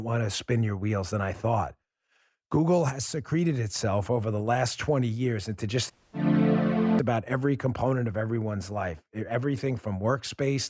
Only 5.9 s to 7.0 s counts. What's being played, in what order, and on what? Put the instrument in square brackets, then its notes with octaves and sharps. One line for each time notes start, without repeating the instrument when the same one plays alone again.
[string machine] F2 D3 F3 A3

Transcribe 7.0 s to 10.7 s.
about every component of everyone's life. Everything from workspace